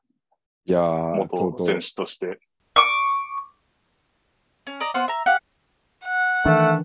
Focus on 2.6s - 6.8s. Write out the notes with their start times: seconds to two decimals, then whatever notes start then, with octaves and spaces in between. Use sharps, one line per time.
2.76 C#6 D6
4.67 C#4
4.80 D5 D#5 A#5
4.94 B3 C5 F5 F#5
5.08 E5 A#5
5.26 G4 F5 F#5
6.06 F#5
6.45 D#3 E3 A3 D4